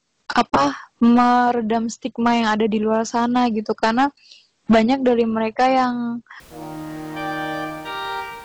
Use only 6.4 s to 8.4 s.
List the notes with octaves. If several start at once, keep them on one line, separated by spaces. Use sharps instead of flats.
A#2 D#3
D5 G5
G4 A#4 A#5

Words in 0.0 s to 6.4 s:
apa meredam stigma yang ada di luar sana gitu. Karena banyak dari mereka yang